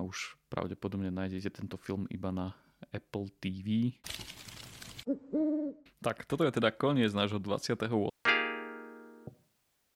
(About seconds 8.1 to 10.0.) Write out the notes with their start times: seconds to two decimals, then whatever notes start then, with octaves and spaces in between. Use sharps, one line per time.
8.25 A#3 D#4 F4 G4 G#4 F5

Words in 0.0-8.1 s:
Už pravdepodobne nájdete tento film iba na Apple TV. Tak, toto je teda koniec nášho 28.